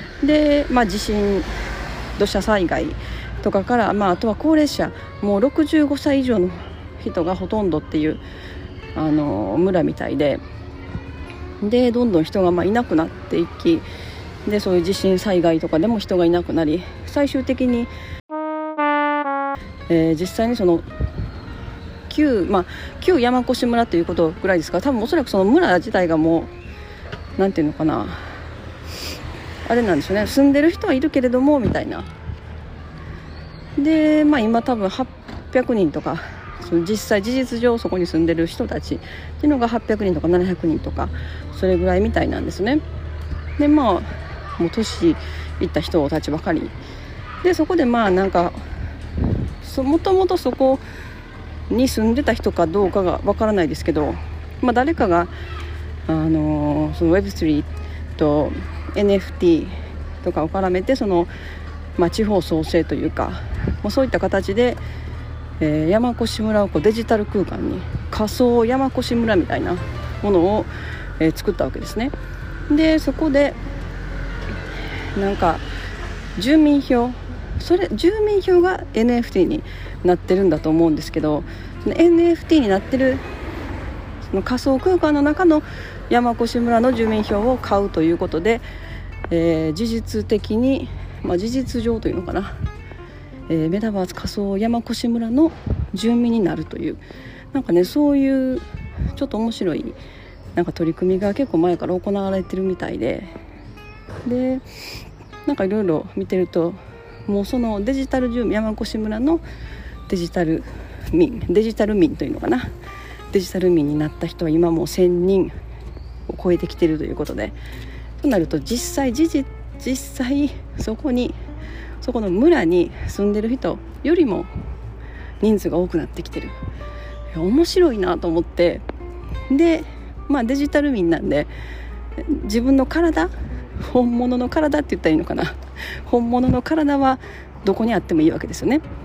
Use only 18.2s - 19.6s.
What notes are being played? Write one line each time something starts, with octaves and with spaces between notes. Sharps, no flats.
D#4
D4
C#4